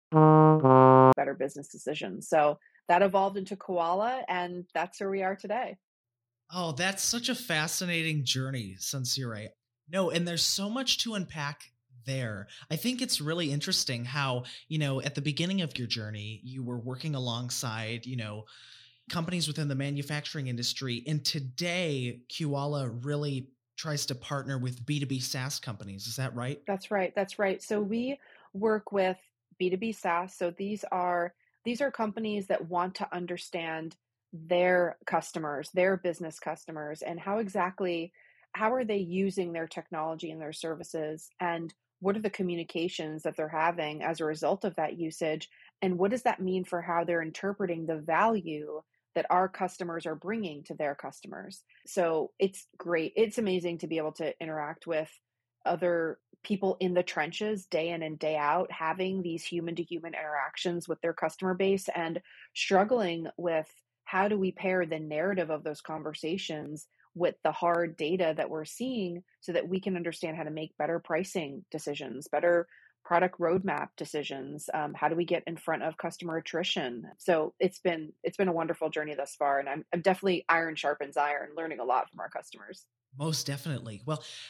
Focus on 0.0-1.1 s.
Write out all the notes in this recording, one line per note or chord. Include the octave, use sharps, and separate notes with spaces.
D#3
C3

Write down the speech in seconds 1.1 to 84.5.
better business decisions. So that evolved into Quala, and that's where we are today. Oh, that's such a fascinating journey, Sansire. No, and there's so much to unpack there. I think it's really interesting how, you know, at the beginning of your journey, you were working alongside, you know, companies within the manufacturing industry. And today, Quala really tries to partner with B2B SaaS companies. Is that right? That's right. That's right. So we work with B2B SaaS. So these are these are companies that want to understand their customers, their business customers, and how exactly how are they using their technology and their services and what are the communications that they're having as a result of that usage and what does that mean for how they're interpreting the value that our customers are bringing to their customers so it's great it's amazing to be able to interact with other people in the trenches day in and day out having these human to human interactions with their customer base and struggling with how do we pair the narrative of those conversations with the hard data that we're seeing so that we can understand how to make better pricing decisions better product roadmap decisions um, how do we get in front of customer attrition? So it's been it's been a wonderful journey thus far and i'm, I'm definitely iron sharpens iron learning a lot from our customers. Most definitely. Well